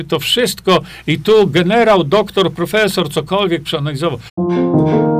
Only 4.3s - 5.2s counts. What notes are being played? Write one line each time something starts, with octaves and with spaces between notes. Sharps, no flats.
F3
C4
D#3
A#3